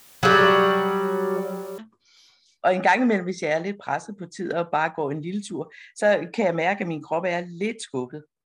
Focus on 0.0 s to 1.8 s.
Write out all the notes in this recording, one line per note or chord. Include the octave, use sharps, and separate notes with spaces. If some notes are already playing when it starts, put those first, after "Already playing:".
F#3 G3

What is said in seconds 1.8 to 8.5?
Og en gang imellem, hvis jeg er lidt presset på tid og bare går en lille tur, så kan jeg mærke, at min krop er lidt skubbet.